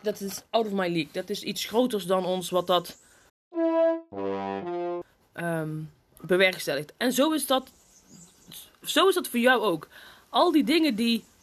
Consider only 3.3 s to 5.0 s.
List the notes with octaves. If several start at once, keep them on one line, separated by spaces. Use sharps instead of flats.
E4
G2
F3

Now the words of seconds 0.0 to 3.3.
Dat is out of my league. Dat is iets groters dan ons wat dat